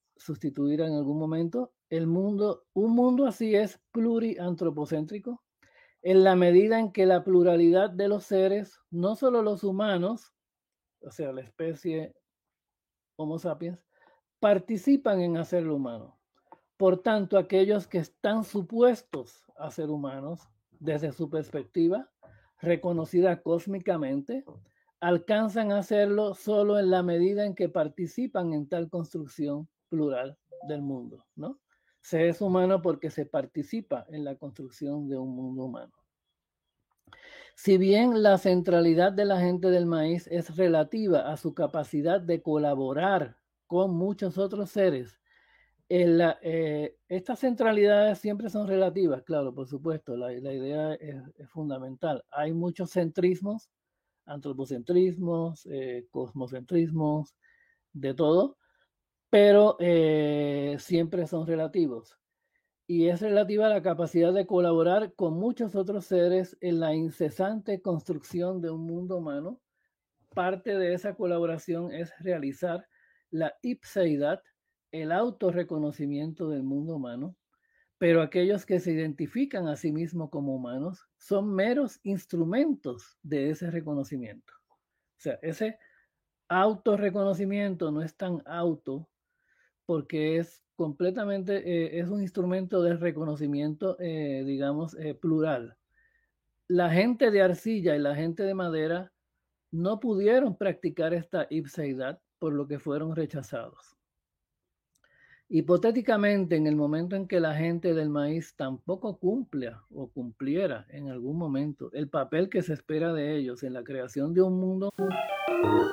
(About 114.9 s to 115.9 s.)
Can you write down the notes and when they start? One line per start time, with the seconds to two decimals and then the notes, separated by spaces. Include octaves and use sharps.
114.98 F#3 G4
115.11 E5 F5 G#5
115.29 D5 G5
115.48 F4 D#5 E5
115.63 G#2 D#4 F4 G#4 A#4 A#5
115.79 G4 F#6